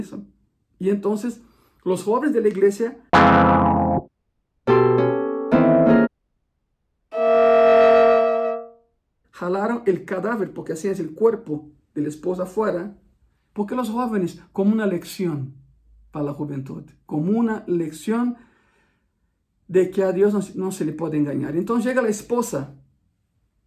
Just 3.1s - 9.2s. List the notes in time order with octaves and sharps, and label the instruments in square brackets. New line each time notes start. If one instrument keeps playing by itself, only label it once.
[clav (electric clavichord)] F2 C#3 E3 G#3 B3 C4
[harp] B2 G4 A4 C6
C#4
D#3 E3 B3 C4 E4
A#3 C#4 F4 G#4 A#4
[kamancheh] A#3 E5